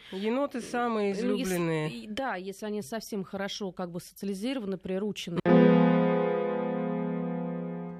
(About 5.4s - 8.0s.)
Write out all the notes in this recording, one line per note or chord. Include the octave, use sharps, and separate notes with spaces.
F3 G#3 B3